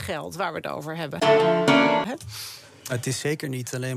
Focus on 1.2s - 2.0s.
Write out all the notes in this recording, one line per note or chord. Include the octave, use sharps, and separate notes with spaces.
F#2 A2 D3 F#3 A4 E5
F3
E3 A#3 C#4 D4 F#4 D5